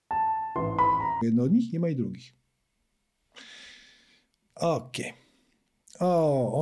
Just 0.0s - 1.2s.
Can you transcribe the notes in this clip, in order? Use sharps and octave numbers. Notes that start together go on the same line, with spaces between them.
A5
A1 G#2 E3 C6
B5
A#5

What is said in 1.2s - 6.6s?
jedna od njih, ima i drugih. Ok. O,